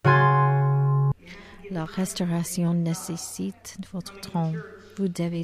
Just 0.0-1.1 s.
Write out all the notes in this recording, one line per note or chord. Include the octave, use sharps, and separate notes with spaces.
C#3 F#4 G#5 C6 A6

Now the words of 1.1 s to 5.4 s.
La restauration nécessite votre temps. Vous devez